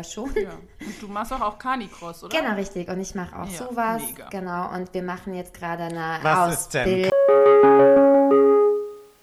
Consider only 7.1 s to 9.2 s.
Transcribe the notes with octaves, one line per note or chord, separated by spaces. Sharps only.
C#5
G#4
G#4
C#4
C#5
C#4
C#4
G#4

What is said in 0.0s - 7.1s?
schon. Ja. Und du machst doch auch Canicross, oder? Genau, richtig. Und ich mache auch Ja, sowas. mega. Genau. Und wir machen jetzt gerade eine Was ist denn Ausbildung.